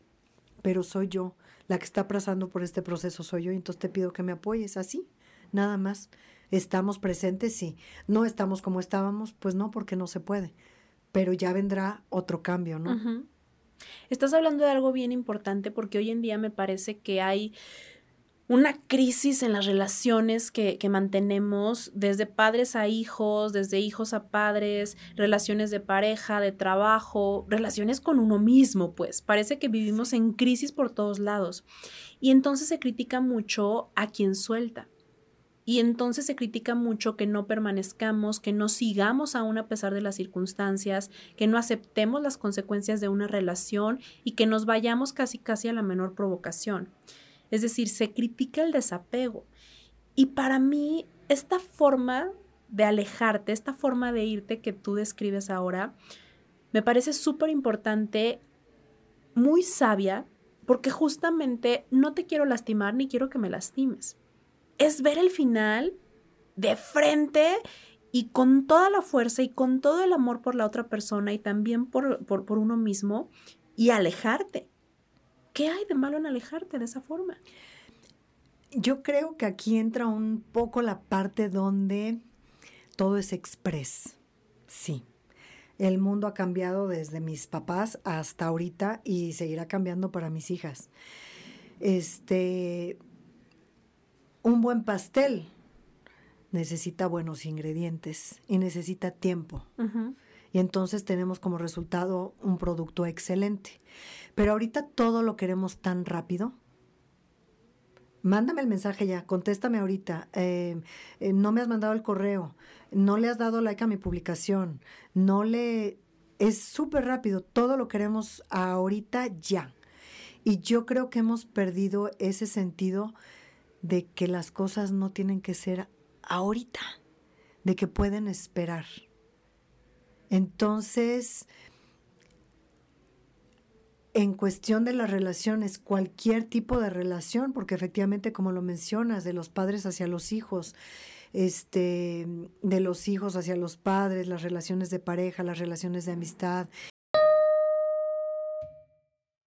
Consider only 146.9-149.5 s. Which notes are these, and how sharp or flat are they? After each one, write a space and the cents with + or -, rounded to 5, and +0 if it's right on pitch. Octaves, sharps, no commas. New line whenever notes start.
D#5 -15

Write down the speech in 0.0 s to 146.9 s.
Pero soy yo la que está pasando por este proceso soy yo, y entonces te pido que me apoyes así, nada más. ¿Estamos presentes? Sí. ¿No estamos como estábamos? Pues no, porque no se puede. Pero ya vendrá otro cambio, ¿no? Estás hablando de algo bien importante porque hoy en día me parece que hay una crisis en las relaciones que, mantenemos desde padres a hijos, desde hijos a padres, relaciones de pareja, de trabajo, relaciones con uno mismo, pues parece que vivimos en crisis por todos lados. Y entonces se critica mucho a quien suelta. Y entonces se critica mucho que no permanezcamos, que no sigamos aún a pesar de las circunstancias, que no aceptemos las consecuencias de una relación y que nos vayamos casi casi a la menor provocación. Es decir, se critica el desapego. Y para mí, esta forma de alejarte, esta forma de irte que tú describes ahora, me parece súper importante muy sabia porque justamente no te quiero lastimar ni quiero que me lastimes. Es ver el final de frente y con toda la fuerza y con todo el amor por la otra persona y también por, por, uno mismo y alejarte. ¿Qué hay de malo en alejarte de esa forma? Yo creo que aquí entra un poco la parte donde todo es express. Sí. El mundo ha cambiado desde mis papás hasta ahorita y seguirá cambiando para mis hijas. Este, un buen pastel necesita buenos ingredientes y necesita tiempo. Y entonces tenemos como resultado un producto excelente. Pero ahorita todo lo queremos tan rápido. Mándame el mensaje ya, contéstame ahorita. Eh, eh, no me has mandado el correo, no le has dado like a mi publicación, no le... Es súper rápido, todo lo queremos ahorita ya. Y yo creo que hemos perdido ese sentido de que las cosas no tienen que ser ahorita, de que pueden esperar. Entonces, en cuestión de las relaciones, cualquier tipo de relación, porque efectivamente, como lo mencionas, de los padres hacia los hijos, este, de los hijos hacia los padres, las relaciones de pareja, las relaciones de amistad,